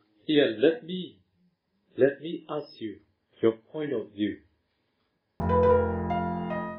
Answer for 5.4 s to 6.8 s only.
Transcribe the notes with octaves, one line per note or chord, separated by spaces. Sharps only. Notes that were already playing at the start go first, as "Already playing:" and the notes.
Already playing: F1 F2 F3
B4
B4
A#4
F5
D#5